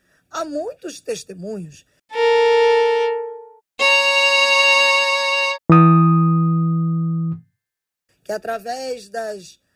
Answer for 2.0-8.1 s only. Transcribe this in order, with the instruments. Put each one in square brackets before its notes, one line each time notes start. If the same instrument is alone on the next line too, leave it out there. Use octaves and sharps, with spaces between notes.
[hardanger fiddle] A4 A#4
[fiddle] C#5 A#5
[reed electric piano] E3 D#6